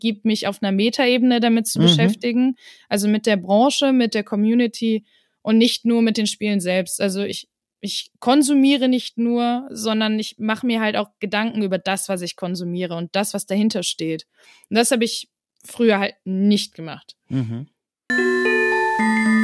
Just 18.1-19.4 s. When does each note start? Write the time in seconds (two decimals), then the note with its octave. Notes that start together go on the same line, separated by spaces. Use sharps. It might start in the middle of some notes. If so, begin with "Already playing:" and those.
Already playing: B3 A6
18.18 F#4
18.45 A4
18.72 A5
18.99 A3 C7
19.17 C7
19.26 A3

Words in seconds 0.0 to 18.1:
gibt, mich auf einer Metaebene damit zu Mhm. beschäftigen. Also mit der Branche, mit der Community und nicht nur mit den Spielen selbst. Also ich, ich konsumiere nicht nur, sondern ich mache mir halt auch Gedanken über das, was ich konsumiere und das, was dahinter steht. Und das habe ich früher halt nicht gemacht. Mhm.